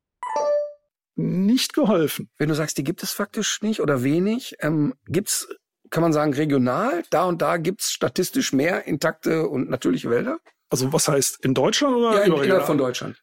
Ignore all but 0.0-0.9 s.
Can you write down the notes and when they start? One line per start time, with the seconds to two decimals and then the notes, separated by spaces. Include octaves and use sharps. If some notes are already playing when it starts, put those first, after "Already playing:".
0.23 B5
0.29 A5
0.36 D5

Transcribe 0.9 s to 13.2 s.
nicht geholfen. Wenn du sagst, die gibt es faktisch nicht oder wenig, ähm, gibt's, kann man sagen, regional, da und da gibt's statistisch mehr intakte und natürliche Wälder? Also was heißt in Deutschland oder Ja, in, innerhalb von Deutschland.